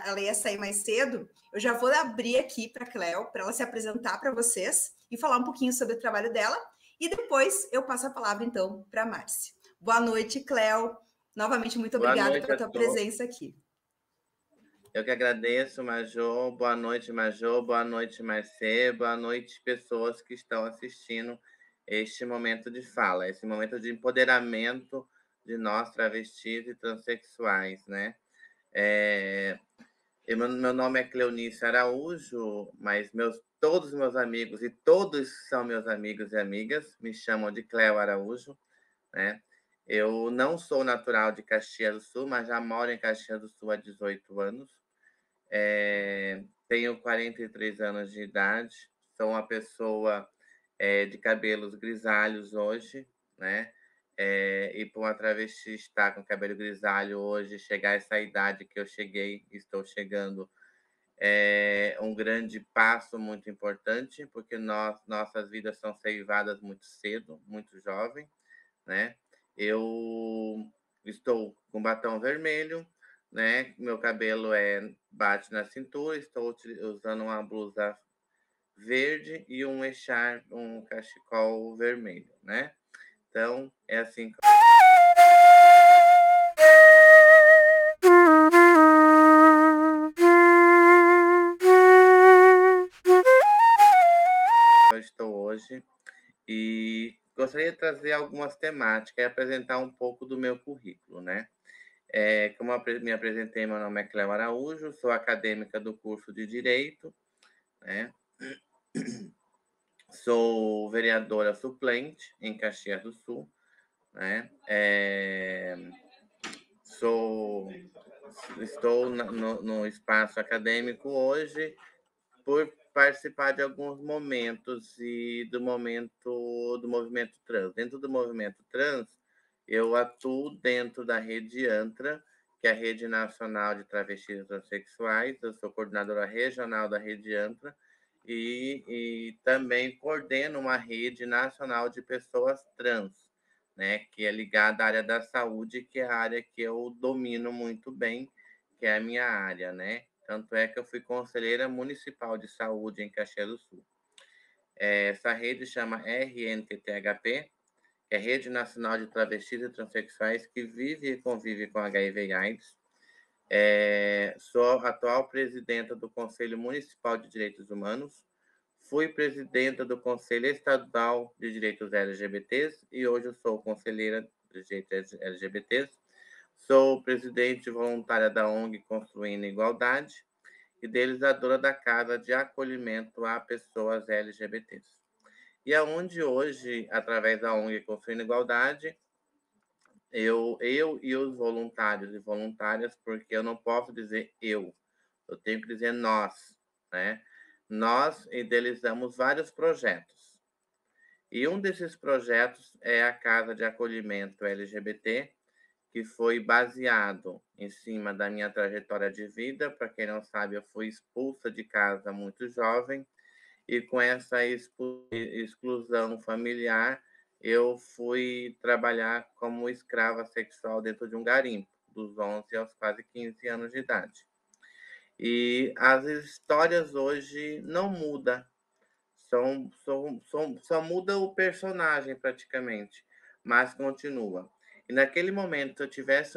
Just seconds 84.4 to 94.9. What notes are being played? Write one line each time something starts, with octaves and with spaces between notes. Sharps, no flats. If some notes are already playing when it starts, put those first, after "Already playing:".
G#5
A#5
F#5
F5
F5
D#5
F#4
F4
D#4
F4
D#4
F4
F#4
F#4
C5
G#5
A#5
G#5
F#5
F5
F#5
A#5